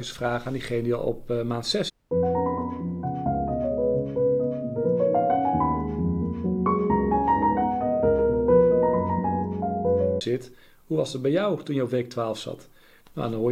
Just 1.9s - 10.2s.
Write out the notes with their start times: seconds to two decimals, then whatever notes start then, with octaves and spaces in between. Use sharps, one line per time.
2.11 F2 B4
2.23 F#5
2.34 C#4 A#5
2.46 B5
2.57 B3 B5
2.80 F3
3.03 C#3 F#5
3.25 C#2 F5
3.48 B2 D#5
3.63 C#5
3.71 G#3
3.78 B4
3.94 C#3
4.16 C#3 B4
4.39 B3 D#5
4.62 A#2
4.76 A#4
4.84 F3 B4
4.99 C#5
5.08 D#4
5.14 F5
5.30 C#4 F#5
5.45 G#5
5.53 D#2
5.60 B5
5.75 G#3
5.98 F2
6.21 A#3
6.44 F#3
6.66 G#3 C#6
6.89 C#2 A#5
7.11 C#4 G#5
7.28 A#5
7.34 G#2
7.42 A#5
7.57 B3 F#5
7.80 B3 D#5
8.03 C#2 A#4
8.19 A#4
8.26 B2
8.33 A#4
8.48 F3 B4
8.71 A#3 D#5
8.82 A#5
8.93 F#2 B5
9.09 A#5
9.17 F#2
9.24 G#5
9.39 G#3
9.62 G#3 F5
9.84 F#2 B4
10.00 C#5